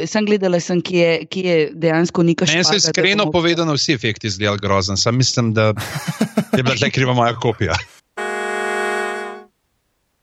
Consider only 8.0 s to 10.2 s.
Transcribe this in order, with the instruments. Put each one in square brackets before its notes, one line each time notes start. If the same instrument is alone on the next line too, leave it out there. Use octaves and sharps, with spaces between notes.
[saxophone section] G#3 A#3 F#4